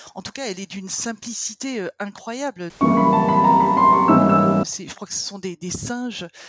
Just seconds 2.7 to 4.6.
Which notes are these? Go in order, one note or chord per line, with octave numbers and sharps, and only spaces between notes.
F#2 C#3 E3 G3 A#3 C#6
B5
A5
B5
A#5
B5
C6
C#6
G#2 E3 G3 A#3 C#4 E6
E6